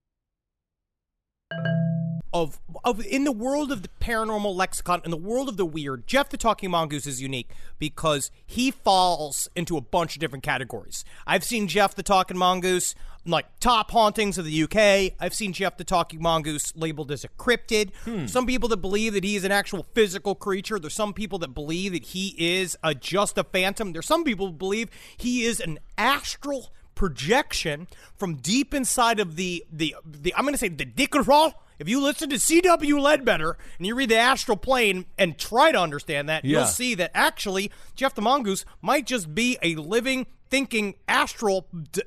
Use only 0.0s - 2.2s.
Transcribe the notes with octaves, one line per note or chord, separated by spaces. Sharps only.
E3
C3
E3